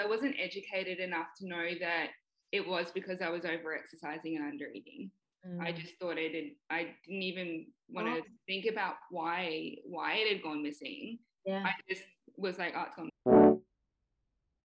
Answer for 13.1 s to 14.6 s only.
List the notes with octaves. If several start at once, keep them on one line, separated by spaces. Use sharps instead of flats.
B2 F#3 A3 D4 F#4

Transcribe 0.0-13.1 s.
i wasn't educated enough to know that it was because i was over exercising and under eating Mm. I just thought it had, I didn't even want to oh. think about why why it had gone missing. Yeah. I just was like, oh, it's gone